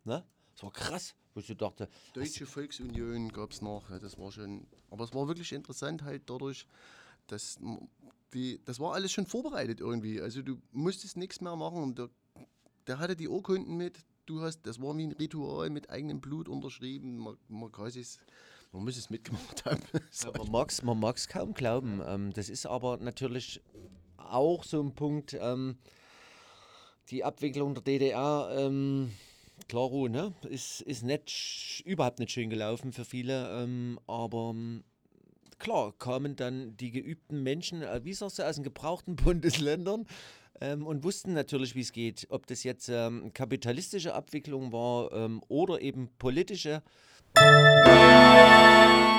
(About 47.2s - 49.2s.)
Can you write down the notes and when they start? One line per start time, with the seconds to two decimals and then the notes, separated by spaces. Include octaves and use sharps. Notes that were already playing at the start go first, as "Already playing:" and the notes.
47.36 D3 E5 A6
47.86 C#2 A3 B3 C#6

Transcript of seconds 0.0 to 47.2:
Ne? Das war krass, wo ich so dachte, Deutsche Volksunion gab es noch, ja, das war schon, aber es war wirklich interessant halt dadurch, dass die, das war alles schon vorbereitet irgendwie, also du musstest nichts mehr machen und der, der hatte die Urkunden mit, du hast, das war wie ein Ritual mit eigenem Blut unterschrieben, man, man, es- man muss es mitgemacht haben. Ja, man mag es kaum glauben. Ähm, das ist aber natürlich auch so ein Punkt, ähm, die Abwicklung der DDR, ähm, klaro, ne? Ist, ist nicht, überhaupt nicht schön gelaufen für viele, ähm, aber ähm, klar, kamen dann die geübten Menschen, äh, wie sagst du, aus den gebrauchten Bundesländern ähm, und wussten natürlich, wie es geht. Ob das jetzt ähm, kapitalistische Abwicklung war ähm, oder eben politische.